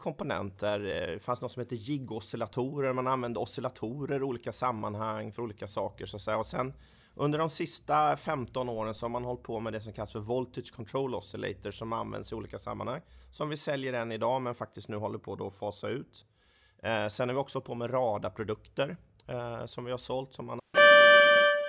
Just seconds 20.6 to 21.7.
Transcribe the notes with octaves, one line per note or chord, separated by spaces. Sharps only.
D5 G6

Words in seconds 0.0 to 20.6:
komponenter. Det fanns något som heter jig-oscillatorer. Man använde oscillatorer i olika sammanhang för olika saker. Så att säga. Och sen under de sista 15 åren så har man hållit på med det som kallas för Voltage Control Oscillator som används i olika sammanhang. Som vi säljer än idag men faktiskt nu håller på att fasa ut. Eh, sen har vi också på med radarprodukter eh, som vi har sålt som man